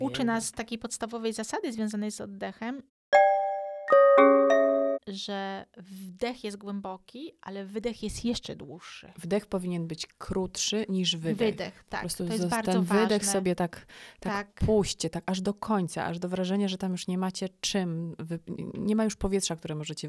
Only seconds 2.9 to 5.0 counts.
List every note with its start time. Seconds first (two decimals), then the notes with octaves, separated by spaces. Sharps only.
3.13 D5 G5
3.88 C#5 D#6 A#6
4.18 C#4 G4 G#4
4.50 E5